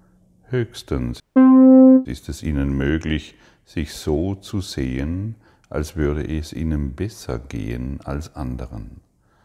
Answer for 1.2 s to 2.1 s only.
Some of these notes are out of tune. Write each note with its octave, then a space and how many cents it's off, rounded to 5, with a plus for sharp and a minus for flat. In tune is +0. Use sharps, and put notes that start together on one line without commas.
C4 -5